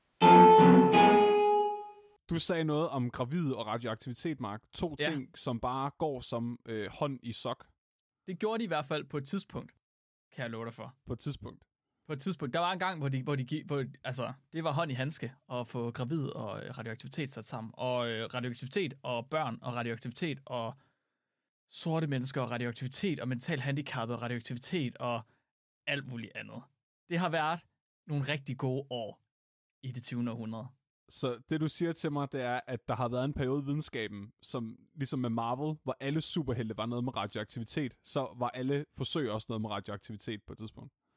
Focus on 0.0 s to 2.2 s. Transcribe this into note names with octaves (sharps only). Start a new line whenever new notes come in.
F#2 F3 B3 A4
F2 C#3 F#3 B3
A2 G#3 B3 G#4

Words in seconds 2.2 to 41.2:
Du sagde noget om gravid og radioaktivitet, Mark. To Ja. ting, som bare går som øh, hånd i sok Det gjorde de i hvert fald på et tidspunkt, kan jeg love dig for. på et tidspunkt. På et tidspunkt. Der var en gang, hvor de, hvor de gi- hvor, altså, det var hånd i handske at få gravid og øh, radioaktivitet sat sammen. Og øh, radioaktivitet og børn og radioaktivitet og sorte mennesker og radioaktivitet og mental handicappede og radioaktivitet og alt muligt andet. Det har været nogle rigtig gode år i det 20. århundrede. Så det, du siger til mig, det er, at der har været en periode i videnskaben, som ligesom med Marvel, hvor alle superhelte var noget med radioaktivitet, så var alle forsøg også noget med radioaktivitet på et tidspunkt.